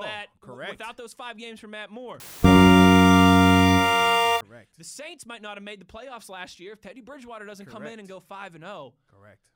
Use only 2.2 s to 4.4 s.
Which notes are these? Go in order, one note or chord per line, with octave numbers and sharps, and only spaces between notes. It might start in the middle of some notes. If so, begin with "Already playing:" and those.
F#2 F#3 A#4 F5 D6